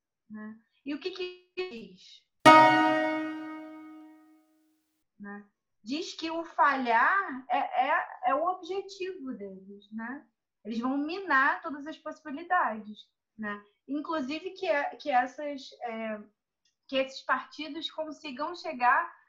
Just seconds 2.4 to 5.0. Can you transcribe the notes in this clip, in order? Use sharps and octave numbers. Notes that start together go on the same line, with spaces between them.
D#4 F#5